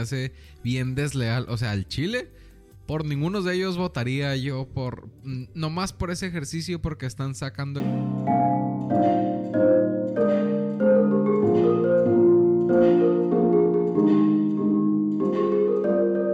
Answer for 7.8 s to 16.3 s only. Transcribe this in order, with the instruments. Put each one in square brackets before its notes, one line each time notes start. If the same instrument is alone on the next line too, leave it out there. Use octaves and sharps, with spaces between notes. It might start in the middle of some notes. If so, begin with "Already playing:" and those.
Already playing: [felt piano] C3 G3 A#3 D4
[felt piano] C3 G3 A#3 D4 [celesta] F5 G#5
[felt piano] A#2 G3 C4 D#4 [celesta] D5 F5
[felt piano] A#2 G3 C4 D#4 [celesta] C5 D#5
[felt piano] D3 G#3 D4 [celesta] A#4 D5
[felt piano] D3 G#3 D4 [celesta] C5
[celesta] A#4
G4
G#4
[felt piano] A#2 F3 A#3 F4 [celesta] G#4
[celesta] A#4
C5
[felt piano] A#2 F3 A#3 F4
[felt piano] F3 A#3 D4 [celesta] C5
[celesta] A#4
[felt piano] F3 A#3 D4 [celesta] G#4
[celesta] G#4
G#4
[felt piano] D#3 G#3 D#4 [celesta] G4
[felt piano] D#3 G#3 D#4 [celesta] G4
[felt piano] G3 C4 F4 [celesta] G4
[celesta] G#4
G#4
A#4
[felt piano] G3 C4 F4 [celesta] A#4 D5
[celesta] A#4 D5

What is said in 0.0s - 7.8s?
hace bien desleal. O sea, al Chile, por ninguno de ellos votaría yo por, nomás por ese ejercicio porque están sacando